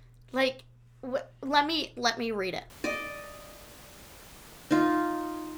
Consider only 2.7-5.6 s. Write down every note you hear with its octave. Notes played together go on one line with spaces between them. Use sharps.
D5 D#5
D#4 F4